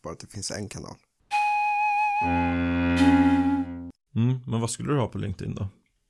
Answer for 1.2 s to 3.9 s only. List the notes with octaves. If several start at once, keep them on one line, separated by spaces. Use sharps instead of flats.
G#5
F2
C#4